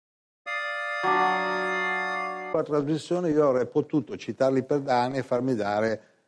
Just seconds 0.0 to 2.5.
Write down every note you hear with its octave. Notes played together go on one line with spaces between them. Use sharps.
D5 F5 D#6
F#3 D4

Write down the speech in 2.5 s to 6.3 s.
la trasmissione io avrei potuto citarli per danni e farmi dare